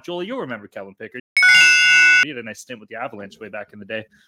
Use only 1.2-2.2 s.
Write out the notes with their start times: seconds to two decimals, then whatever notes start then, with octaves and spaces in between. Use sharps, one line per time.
1.37 C#7
1.43 F#6
1.49 C7
1.55 F7
1.61 E7